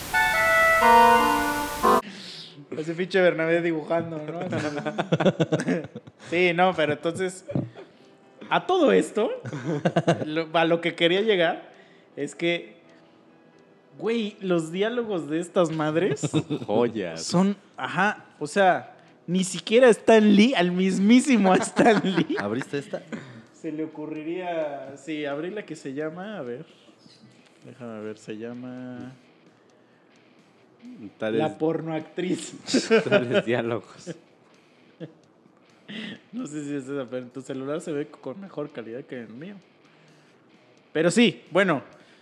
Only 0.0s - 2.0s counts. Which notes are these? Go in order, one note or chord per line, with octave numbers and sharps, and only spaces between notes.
F#5 A5
E5
A#3 B4 A#5 C6
D4
G3 A3 B3 F4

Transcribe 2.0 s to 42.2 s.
Ese pinche Bernabé dibujando, ¿no? Sí, no, pero entonces, a todo esto, lo- a lo que quería llegar es que, güey, los diálogos de estas madres Joyas. son, ajá, o sea, ni siquiera Stan Lee, al mismísimo Stan Lee, ¿Abriste esta? se le ocurriría, sí, abrí la que se llama, a ver, déjame ver, se llama... Tales, La pornoactriz. tales diálogos. No sé si es esa, pero tu celular se ve con mejor calidad que el mío. Pero sí, bueno,